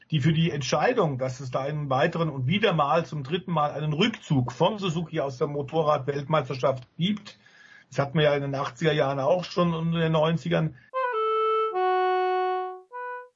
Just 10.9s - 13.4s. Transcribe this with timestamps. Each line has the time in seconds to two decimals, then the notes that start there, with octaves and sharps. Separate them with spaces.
10.95 C5
11.04 B4
11.13 A4
11.73 F#4
12.93 B4